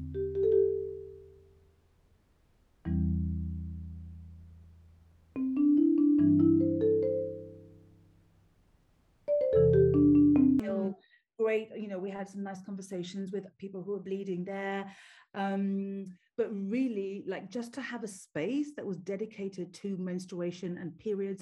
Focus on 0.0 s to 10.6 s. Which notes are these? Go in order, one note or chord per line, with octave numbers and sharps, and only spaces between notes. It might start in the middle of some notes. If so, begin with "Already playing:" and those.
Already playing: E2 D3 C4
G4
G4
A4
G4
E2 E3 G3 C4
C4
D4
E4
D4
G2 E3 G3 C4 D4
E4
C5
A4
C5
D5
C5
E2 C3 E3 A4
G4
D4
D4
C4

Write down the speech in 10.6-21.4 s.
chill great you know we had some nice conversations with people who were bleeding there um, but really like just to have a space that was dedicated to menstruation and periods